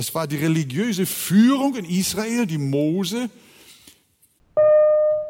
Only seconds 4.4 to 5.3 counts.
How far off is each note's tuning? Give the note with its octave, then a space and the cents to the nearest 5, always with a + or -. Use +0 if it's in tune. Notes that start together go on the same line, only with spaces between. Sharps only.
D#5 -40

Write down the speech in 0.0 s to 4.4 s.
Es war die religiöse Führung in Israel, die Mose,